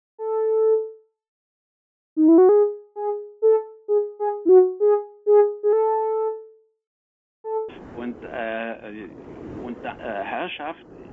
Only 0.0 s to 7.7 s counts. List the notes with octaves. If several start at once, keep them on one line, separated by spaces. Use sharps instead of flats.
A4
D#4
E4
F#4
G#4
G#4
A4
G#4
G#4
E4
F#4
G#4
G#4
G#4
A4
A4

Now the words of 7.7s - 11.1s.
Und, äh, und äh, Herrschaft